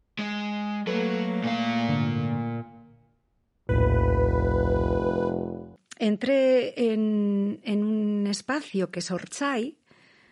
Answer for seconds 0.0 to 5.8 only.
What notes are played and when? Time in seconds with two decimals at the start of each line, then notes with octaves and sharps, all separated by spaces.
0.19 G#3
0.87 F#3 A3 A#3 A4 B4
1.44 A#2 F5
1.88 G#2 D3
3.69 F1 A#1 D#2 A2 B4